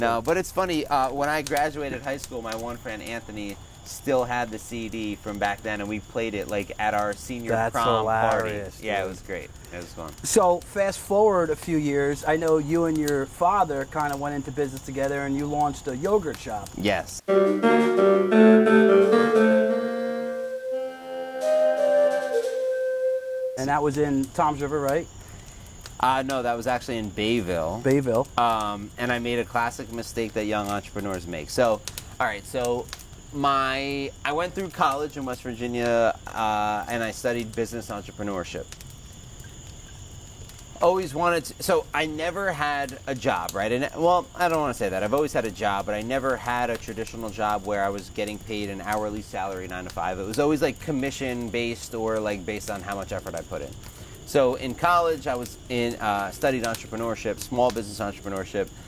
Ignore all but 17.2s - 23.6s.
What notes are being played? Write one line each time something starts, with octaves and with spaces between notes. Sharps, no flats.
G3 F#4
D#4
A#3 F#4
F#4
G3 F#4 G4
A3
A3 G4
G3
A4
A#3
A3 C5
A#3
C4
D#5
D5
D5
C5
A#4
C5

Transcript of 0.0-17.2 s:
No, but it's funny. Uh, when I graduated high school, my one friend Anthony still had the CD from back then, and we played it like at our senior That's prom party. Yeah, it was great. It was fun. So fast forward a few years, I know you and your father kind of went into business together, and you launched a yogurt shop, Yes.